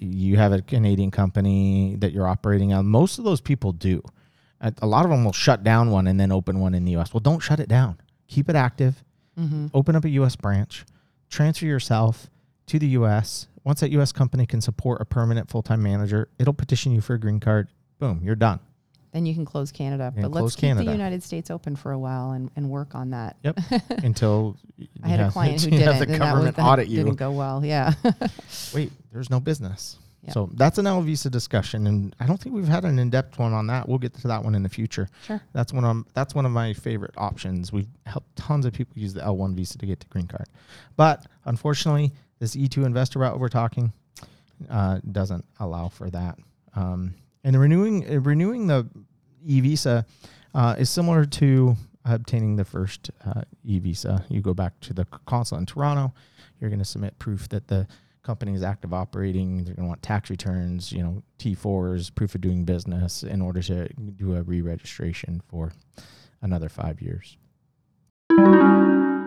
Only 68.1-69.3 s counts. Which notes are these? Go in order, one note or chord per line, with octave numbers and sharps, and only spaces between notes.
E4
G3
F#4
D#4
C#4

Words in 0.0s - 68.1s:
You have a Canadian company that you're operating on. Most of those people do. A a lot of them will shut down one and then open one in the US. Well, don't shut it down. Keep it active. Mm-hmm. Open up a US branch. Transfer yourself to the US. Once that US company can support a permanent full time manager, it'll petition you for a green card. Boom, you're done. then you can close Canada. can but close let's keep Canada. the United States open for a while and, and work on that. Yep. Until I had a client who you did have it, the and that, was, government that audit you. didn't go well. Yeah. Wait, there's no business. Yeah. So that's an L visa discussion, and I don't think we've had an in-depth one on that. We'll get to that one in the future. Sure. That's one of that's one of my favorite options. We've helped tons of people use the L1 visa to get to green card, but unfortunately, this E2 investor route we're talking uh, doesn't allow for that. Um, and renewing uh, renewing the e visa uh, is similar to obtaining the first uh, e visa. You go back to the consulate in Toronto. You're going to submit proof that the company is active operating. They're going to want tax returns, you know, T4s, proof of doing business, in order to do a re-registration for another five years.